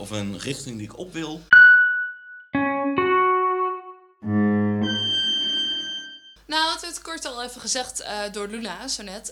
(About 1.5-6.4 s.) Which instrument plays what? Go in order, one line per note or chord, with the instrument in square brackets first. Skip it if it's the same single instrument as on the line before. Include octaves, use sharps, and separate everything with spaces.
[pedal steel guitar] F#6
C#4
F#4
[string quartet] G#2
G6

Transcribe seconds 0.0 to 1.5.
of een richting die ik op wil?